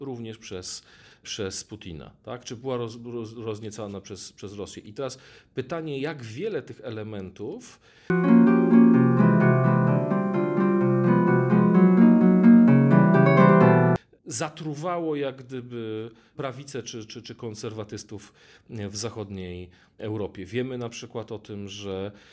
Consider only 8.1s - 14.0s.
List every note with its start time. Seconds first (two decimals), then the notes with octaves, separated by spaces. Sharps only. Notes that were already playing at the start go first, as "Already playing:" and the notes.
Already playing: F3 F#4
8.23 A#3 C#4
8.47 F3 G4
8.71 A#3 C#4
8.94 C3
9.17 E3 G#3 C4
9.40 C3 F#4
9.64 E3 G#3 C4
9.87 D3
10.10 G3 C4
10.33 D3 F4
10.57 G3 C4
10.81 C3
11.04 F3 G#3 B3
11.27 C3 F#4
11.50 F3 G#3 B3
11.74 F#3
11.97 A#3 D#4
12.21 F#3
12.43 A#3 D#4
12.67 C#3
12.90 E3 G3
13.14 C#3 G4
13.26 C#5
13.37 E3 G3 C5
13.49 G4
13.60 B2 A4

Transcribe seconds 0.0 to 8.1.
również przez, przez Putina, tak? czy była roz, roz, rozniecana przez, przez Rosję. I teraz pytanie, jak wiele tych elementów